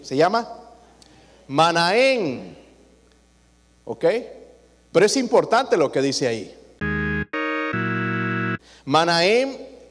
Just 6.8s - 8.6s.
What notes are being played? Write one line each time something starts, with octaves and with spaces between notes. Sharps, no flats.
D#2 G#3
D#4 A#4 C#5
A#2 F#3 E4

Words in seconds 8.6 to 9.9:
Manaén,